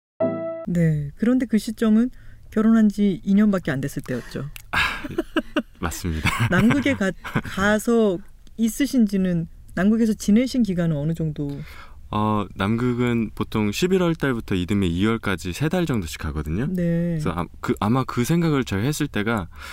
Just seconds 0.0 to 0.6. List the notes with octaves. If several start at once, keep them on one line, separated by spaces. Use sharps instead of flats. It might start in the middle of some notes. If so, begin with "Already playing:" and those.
A2 E3 G3 B3 E4 E5